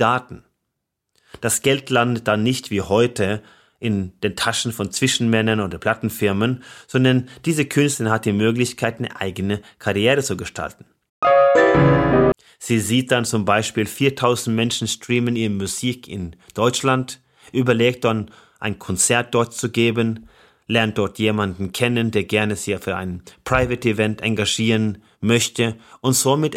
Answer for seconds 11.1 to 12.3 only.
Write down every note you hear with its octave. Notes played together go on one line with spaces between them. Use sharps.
C#5 F5 D#6
E4 G4 B4 A6
A#1 C#3 E3
B3 G4 D#5